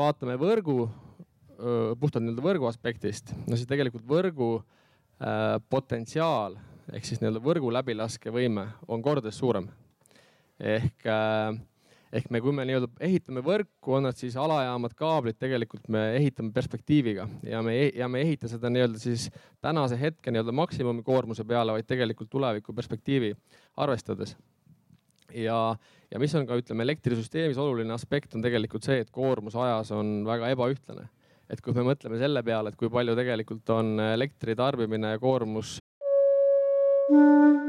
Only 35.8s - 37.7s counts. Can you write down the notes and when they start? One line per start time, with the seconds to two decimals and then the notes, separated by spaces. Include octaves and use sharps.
36.03 C#5
37.09 D4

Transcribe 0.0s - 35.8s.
vaatame võrgu, puhtalt nii-öelda võrgu aspektist, no siis tegelikult võrgu äh, potentsiaal ehk siis nii-öelda võrgu läbilaskevõime on kordades suurem. ehk äh, ehk me, kui me nii-öelda ehitame võrku, on nad siis alajaamad, kaablid, tegelikult me ehitame perspektiiviga ja me, ja me ei ehita seda nii-öelda siis tänase hetke nii-öelda maksimumi koormuse peale, vaid tegelikult tuleviku perspektiivi arvestades. ja, ja mis on ka, ütleme elektrisüsteemis oluline aspekt on tegelikult see, et koormus ajas on väga ebaühtlane et kui me mõtleme selle peale, et kui palju tegelikult on elektri tarbimine ja koormus